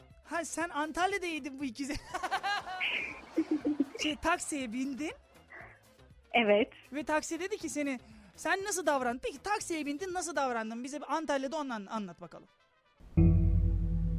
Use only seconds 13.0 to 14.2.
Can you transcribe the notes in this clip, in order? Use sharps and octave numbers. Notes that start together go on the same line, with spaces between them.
G1 F2 E3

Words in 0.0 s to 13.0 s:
Ha sen Antalya'daydın bu 250. şey taksiye bindin Evet. ve taksi dedi ki seni sen nasıl davrandın? Peki taksiye bindin nasıl davrandın? Bize bir Antalya'da ondan anlat bakalım.